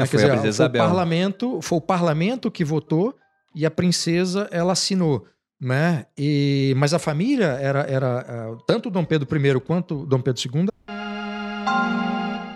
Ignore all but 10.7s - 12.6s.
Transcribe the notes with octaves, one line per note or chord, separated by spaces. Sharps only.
G#3 F5
F#3 A#3 G5 C6 F6